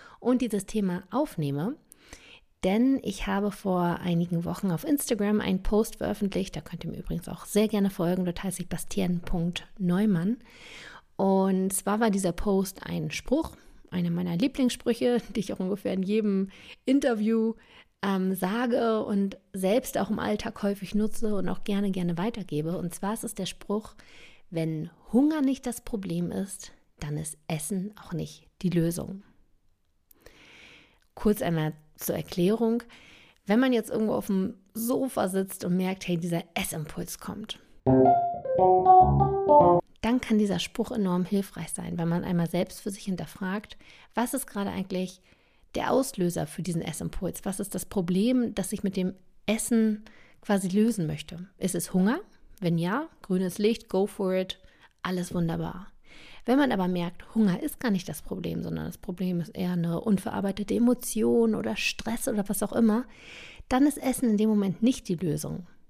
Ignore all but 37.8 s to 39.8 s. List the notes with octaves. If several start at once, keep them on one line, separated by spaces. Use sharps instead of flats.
C3
F5
C5
F#3
F#4
C#2
G4
D4
F3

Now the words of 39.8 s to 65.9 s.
dann kann dieser Spruch enorm hilfreich sein, wenn man einmal selbst für sich hinterfragt, was ist gerade eigentlich der Auslöser für diesen Essimpuls? Was ist das Problem, das ich mit dem Essen quasi lösen möchte. Ist es Hunger? Wenn ja, grünes Licht, go for it, alles wunderbar. Wenn man aber merkt, Hunger ist gar nicht das Problem, sondern das Problem ist eher eine unverarbeitete Emotion oder Stress oder was auch immer, dann ist Essen in dem Moment nicht die Lösung.